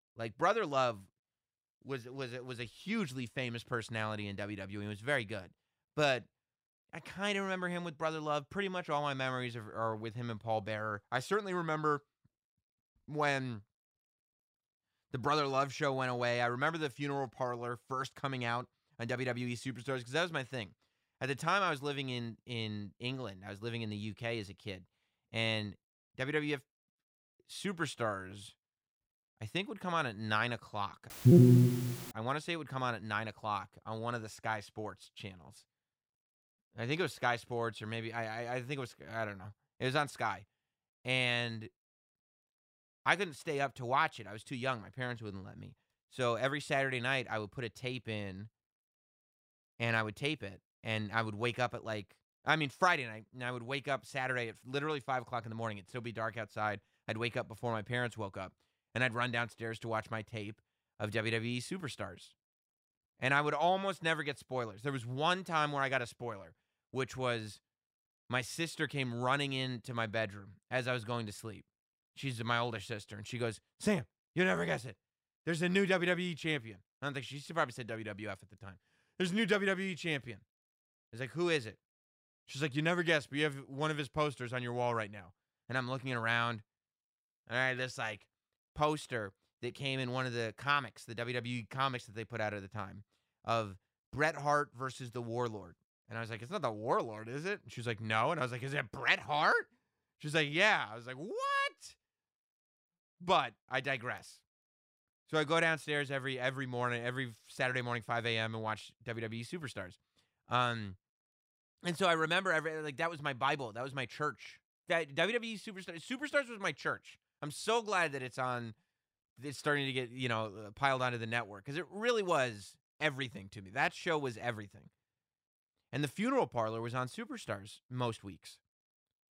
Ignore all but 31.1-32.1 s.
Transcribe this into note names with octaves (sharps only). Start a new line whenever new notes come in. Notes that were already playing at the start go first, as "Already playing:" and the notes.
B2
F3
B2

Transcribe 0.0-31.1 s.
Like Brother Love was was was a hugely famous personality in WWE. He was very good, but I kind of remember him with Brother Love. Pretty much all my memories are, are with him and Paul Bearer. I certainly remember when the Brother Love show went away. I remember the funeral parlor first coming out on WWE Superstars because that was my thing. At the time, I was living in in England. I was living in the UK as a kid, and WWF Superstars, I think, would come on at nine o'clock.